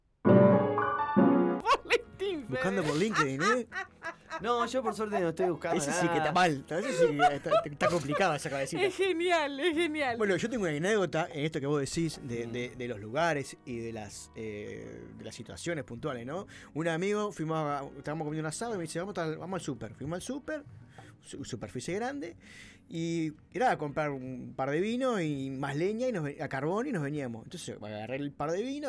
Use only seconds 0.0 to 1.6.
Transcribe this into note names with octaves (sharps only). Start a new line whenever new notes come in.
A2 C3 F#3 G3 C4 D4
G#4 C#5
D6 F#6
A5
F#3 B3 C#4 F4 G#4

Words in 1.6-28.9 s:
por LinkedIn. Buscando por LinkedIn, ¿eh? No, yo por suerte no estoy buscando Ese nada. sí que está mal. Ese sí que está, está complicada esa cabecita. Es genial, es genial. Bueno, yo tengo una anécdota en esto que vos decís de, de- de los lugares y de las, eh, de las situaciones puntuales, ¿no? Un amigo, fuimos a, estábamos comiendo un asado y me dice, vamos, al- vamos al súper. Fuimos al súper, su- superficie grande, y era a comprar un par de vino y más leña y nos, a carbón y nos veníamos. Entonces agarré el par de vino,